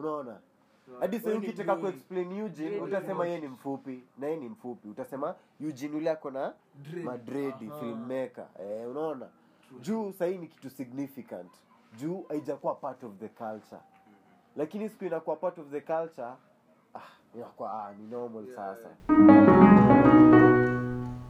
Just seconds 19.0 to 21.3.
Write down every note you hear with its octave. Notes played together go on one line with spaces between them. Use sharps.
D#4
G#2
C#4
C#2 F#3
G#3
B2
C#4
B2 D#4
B2 F#4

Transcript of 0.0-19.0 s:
unaona? Hadi sasa ukitaka kuexplain Eugene utasema yeye ni mfupi na yeye ni mfupi. Utasema Eugene yule ako na madredi filmmaker. Eh, unaona? Juu sahii ni kitu significant. Juu haijakuwa part of the culture. Lakini siku inakuwa part of the culture ah, inakuwa ah, ni normal Yeah, sasa.